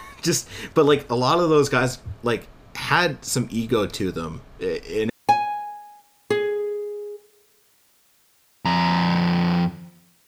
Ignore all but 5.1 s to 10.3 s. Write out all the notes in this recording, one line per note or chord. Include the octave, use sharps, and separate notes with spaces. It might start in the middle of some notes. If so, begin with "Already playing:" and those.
G#5
G#4
F2 A#5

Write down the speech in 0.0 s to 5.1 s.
just, but like a lot of those guys like had some ego to them, and